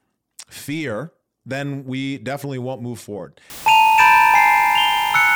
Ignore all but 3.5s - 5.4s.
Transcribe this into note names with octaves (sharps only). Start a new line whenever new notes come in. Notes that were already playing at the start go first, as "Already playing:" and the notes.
A5 A#5 D#7 F7
A#5 B5 G6 A6 D7 E7
G#5 C7
F7 G7
E6 F#6 C#7